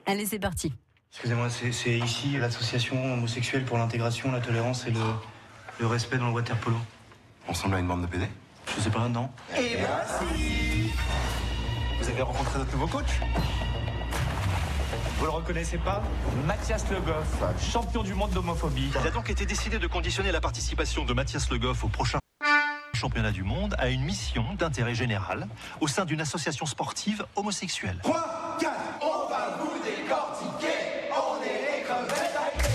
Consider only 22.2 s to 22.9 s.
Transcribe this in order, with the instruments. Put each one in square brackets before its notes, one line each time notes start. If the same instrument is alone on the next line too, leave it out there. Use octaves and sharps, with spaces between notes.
[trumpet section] D4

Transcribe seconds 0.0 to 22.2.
Allez, c'est parti. Excusez-moi, c'est ici l'association homosexuelle pour l'intégration, la tolérance et le, le respect dans le water polo. On ressemble à une bande de PD Je sais pas, non Vous avez rencontré notre nouveau coach? Vous le reconnaissez pas? Mathias Le Goff, champion du monde d'homophobie. Il a donc été décidé de conditionner la participation de Mathias Le Goff au prochain